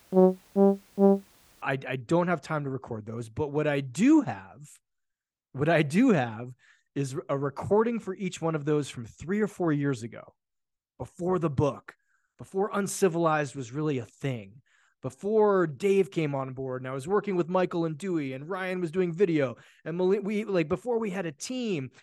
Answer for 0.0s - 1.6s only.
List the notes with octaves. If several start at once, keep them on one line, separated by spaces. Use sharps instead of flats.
F#3
G3
G3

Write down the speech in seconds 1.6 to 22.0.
I, I don't have time to record those, but what I do have, what I do have is a recording for each one of those from three or four years ago, before the book, before Uncivilized was really a thing before Dave came on board and I was working with Michael and Dewey and Ryan was doing video and we like before we had a team,